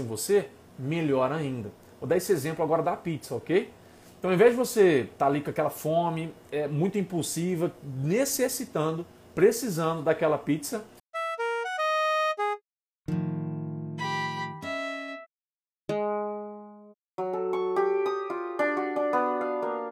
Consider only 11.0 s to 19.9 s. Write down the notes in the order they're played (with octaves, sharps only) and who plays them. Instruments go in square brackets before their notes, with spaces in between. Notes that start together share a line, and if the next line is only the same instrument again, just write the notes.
[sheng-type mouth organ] E5
A#4
F#5
D#5
G#4
[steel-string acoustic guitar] A2 F3 [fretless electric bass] D#3
[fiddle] G4 B5
[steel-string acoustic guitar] C#4 D#5 [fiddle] E5
[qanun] G#3
[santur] F#3
A4
C#6
G4
D#6
F4
D4
F#4
D4
B3
F5
A#3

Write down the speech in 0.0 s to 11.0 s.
você, melhor ainda. Vou dar esse exemplo agora da pizza, ok? Então, ao invés de você estar tá ali com aquela fome, é, muito impulsiva, necessitando, precisando daquela pizza,